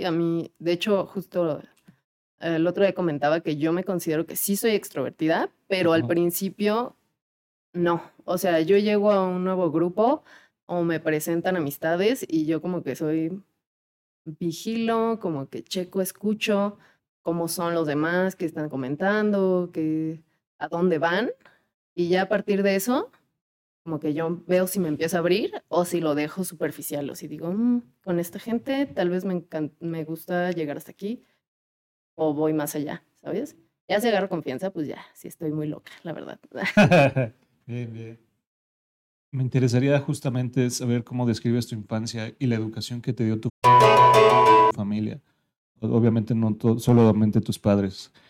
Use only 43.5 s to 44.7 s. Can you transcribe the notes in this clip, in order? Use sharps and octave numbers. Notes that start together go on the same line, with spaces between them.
B2
A3 C#4 G#4
B2
A3 C#4 G#4
B2
A3 E4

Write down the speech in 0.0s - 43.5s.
A mí, de hecho, justo el otro día comentaba que yo me considero que sí soy extrovertida, pero al principio no. O sea, yo llego a un nuevo grupo o me presentan amistades y yo como que soy vigilo, como que checo, escucho cómo son los demás, qué están comentando, qué, a dónde van. Y ya a partir de eso, como que yo veo si me empieza a abrir o si lo dejo superficial o si digo, mm, con esta gente tal vez me, me gusta llegar hasta aquí o voy más allá, ¿sabes? Ya si agarro confianza, pues ya, sí estoy muy loca, la verdad. bien, bien. Me interesaría justamente saber cómo describes tu infancia y la educación que te dio tu